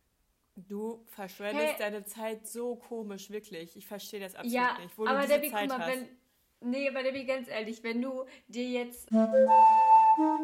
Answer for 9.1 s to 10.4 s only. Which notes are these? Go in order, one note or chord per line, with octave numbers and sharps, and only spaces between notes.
A3
C5
A5
D#4